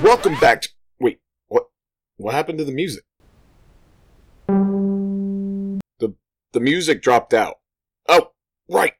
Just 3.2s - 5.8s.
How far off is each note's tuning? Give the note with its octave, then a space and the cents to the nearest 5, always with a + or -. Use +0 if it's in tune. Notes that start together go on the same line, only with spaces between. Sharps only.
G3 +5